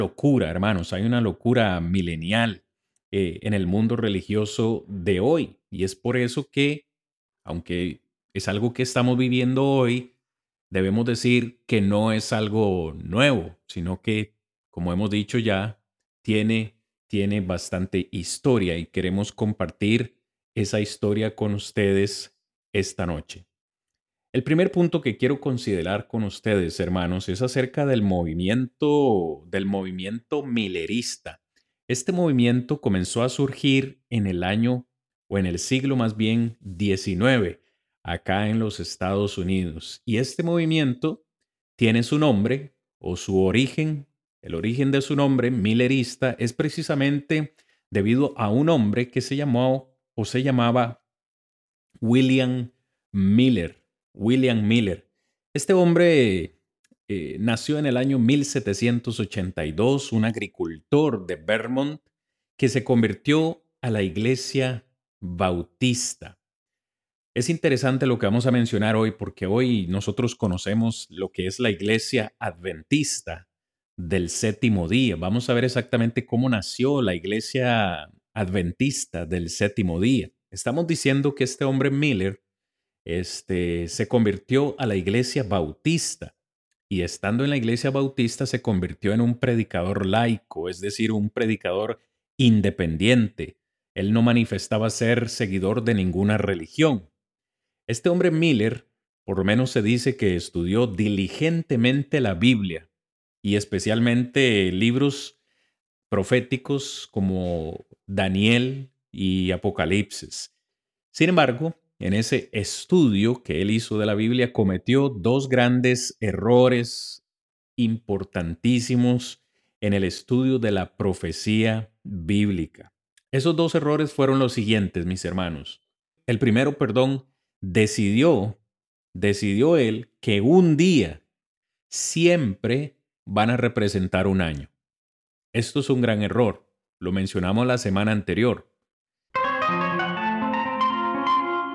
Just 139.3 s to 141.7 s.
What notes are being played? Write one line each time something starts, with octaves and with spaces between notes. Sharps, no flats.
C5
C4 C#5
D#5
F3
C#5
F3
F#5
A3 A5
C4
A#5
C4
C6
F4 A#5
C#4
C6
F4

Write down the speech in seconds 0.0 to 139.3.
locura, hermanos, hay una locura milenial eh, en el mundo religioso de hoy. Y es por eso que, aunque es algo que estamos viviendo hoy, debemos decir que no es algo nuevo, sino que, como hemos dicho ya, tiene, tiene bastante historia y queremos compartir esa historia con ustedes esta noche. El primer punto que quiero considerar con ustedes, hermanos, es acerca del movimiento del movimiento millerista. Este movimiento comenzó a surgir en el año o en el siglo más bien 19 acá en los Estados Unidos. Y este movimiento tiene su nombre o su origen, el origen de su nombre, millerista, es precisamente debido a un hombre que se llamó o se llamaba William Miller. William Miller. Este hombre eh, nació en el año 1782, un agricultor de Vermont que se convirtió a la iglesia bautista. Es interesante lo que vamos a mencionar hoy porque hoy nosotros conocemos lo que es la iglesia adventista del séptimo día. Vamos a ver exactamente cómo nació la iglesia adventista del séptimo día. Estamos diciendo que este hombre Miller este, se convirtió a la iglesia bautista y estando en la iglesia bautista se convirtió en un predicador laico, es decir, un predicador independiente. Él no manifestaba ser seguidor de ninguna religión. Este hombre Miller, por lo menos se dice que estudió diligentemente la Biblia y especialmente libros proféticos como Daniel y Apocalipsis. Sin embargo, en ese estudio que él hizo de la Biblia cometió dos grandes errores importantísimos en el estudio de la profecía bíblica. Esos dos errores fueron los siguientes, mis hermanos. El primero, perdón, decidió, decidió él que un día siempre van a representar un año. Esto es un gran error. Lo mencionamos la semana anterior.